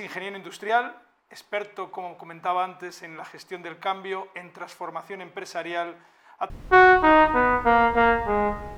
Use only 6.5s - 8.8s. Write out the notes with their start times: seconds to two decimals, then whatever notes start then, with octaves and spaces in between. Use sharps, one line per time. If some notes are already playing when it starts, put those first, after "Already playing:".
6.72 F#4
7.03 D#4
7.34 B3
7.65 A#3
7.96 A#3
8.27 G#3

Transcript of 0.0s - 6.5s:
ingeniero industrial, experto, como comentaba antes, en la gestión del cambio, en transformación empresarial. Ha